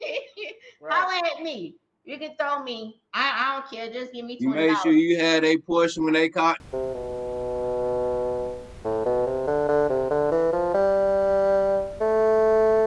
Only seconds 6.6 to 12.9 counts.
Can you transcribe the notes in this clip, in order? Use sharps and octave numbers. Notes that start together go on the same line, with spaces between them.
C3
B2
A2
B2
C3
D3
D3
C3
D3
E3
F3
G3
A3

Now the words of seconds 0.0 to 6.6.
right. holler at me. You can throw me. I, I don't care. Just give me twenty. You make sure you had a portion when they caught.